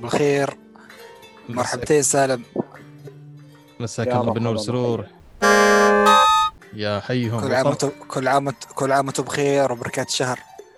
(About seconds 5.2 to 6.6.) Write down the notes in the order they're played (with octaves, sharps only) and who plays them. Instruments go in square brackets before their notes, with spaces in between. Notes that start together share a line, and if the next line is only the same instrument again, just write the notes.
[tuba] G#3 [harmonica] A#3 [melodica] C5 D5 G#5
[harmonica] A5 [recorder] D#6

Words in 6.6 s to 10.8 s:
يا حيهم. كل عام كل عام كل عام وأنتم بخير وبركات الشهر.